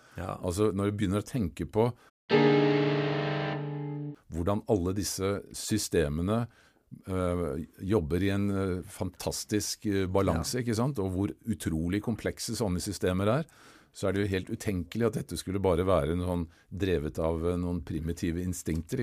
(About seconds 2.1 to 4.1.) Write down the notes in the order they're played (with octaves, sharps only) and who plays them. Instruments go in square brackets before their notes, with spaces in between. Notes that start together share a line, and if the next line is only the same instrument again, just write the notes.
[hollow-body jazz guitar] D3 A#3 [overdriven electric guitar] G3 D#4 [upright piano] G#4 A4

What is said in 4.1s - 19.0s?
hvordan alle disse systemene eh, jobber i en eh, fantastisk eh, balanse, ikke sant? og hvor utrolig komplekse sånne systemer er, så er det jo helt utenkelig at dette skulle bare være sånn drevet av noen primitive instinkter.